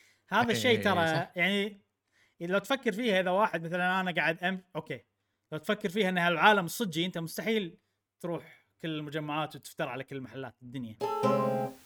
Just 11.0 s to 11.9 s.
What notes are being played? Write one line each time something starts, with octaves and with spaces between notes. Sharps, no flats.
G#4 A4
D2 C3 G#3 C4 C#4 G5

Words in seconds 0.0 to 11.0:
هذا إيه، الشيء ترى. يعني لو تفكر فيها إذا واحد مثلا أنا قاعد أم okay لو تفكر فيها ان هالعالم الصجي أنت مستحيل تروح كل المجمعات وتفتر على كل محلات الدنيا.